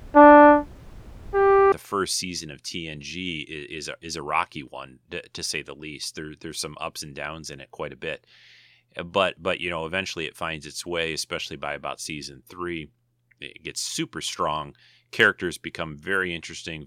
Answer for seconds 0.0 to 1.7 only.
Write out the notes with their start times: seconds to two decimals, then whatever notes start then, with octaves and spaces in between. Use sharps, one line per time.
0.15 D4
1.34 G4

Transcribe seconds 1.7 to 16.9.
the first season of TNG is is a, is a rocky one to, to, say the least. There there's some ups and downs in it quite a bit, but but you know eventually it finds its way, especially by about season three. It gets super strong. Characters become very interesting,